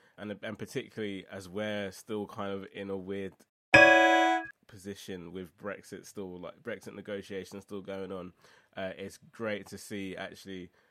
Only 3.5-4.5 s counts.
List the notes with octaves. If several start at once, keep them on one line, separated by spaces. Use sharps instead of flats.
E4 C#5 D5 F#5 G#6 D#7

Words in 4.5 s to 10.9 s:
position with Brexit still like Brexit negotiations still going on, uh, it's great to see actually